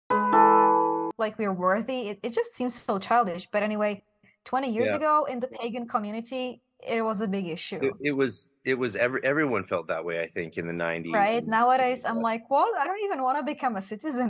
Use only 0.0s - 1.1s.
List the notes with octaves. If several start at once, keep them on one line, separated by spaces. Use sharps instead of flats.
G#3 B4
E3 A4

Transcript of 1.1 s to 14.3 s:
like we're worthy it, it just seems so childish but anyway 20 years Yeah. ago in the pagan community it was a big issue It, it was. It was. Every everyone felt that way. I think in the nineties. right nowadays i'm like well i don't even want to become a citizen